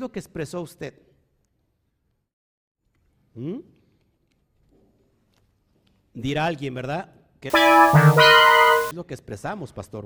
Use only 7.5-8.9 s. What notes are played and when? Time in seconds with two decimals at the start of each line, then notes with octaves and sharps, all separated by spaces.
7.53 E4 D5 G#5
7.93 D3 D#3
8.16 A#4 D#5 B5 C6 F#6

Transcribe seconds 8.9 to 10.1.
es lo que expresamos, pastor?